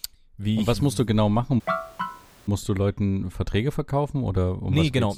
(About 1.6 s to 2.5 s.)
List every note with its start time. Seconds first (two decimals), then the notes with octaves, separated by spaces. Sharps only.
1.67 E5 F#5 C#6 D6 E6 F6
1.99 B5 C6 E6 F#6